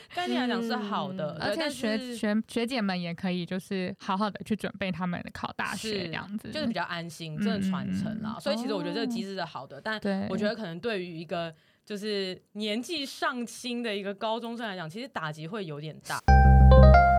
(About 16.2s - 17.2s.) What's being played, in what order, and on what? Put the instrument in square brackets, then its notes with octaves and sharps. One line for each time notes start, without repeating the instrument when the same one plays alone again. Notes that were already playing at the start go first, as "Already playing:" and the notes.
[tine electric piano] C2 G5
C2
C2
C5
C2
D#5
F5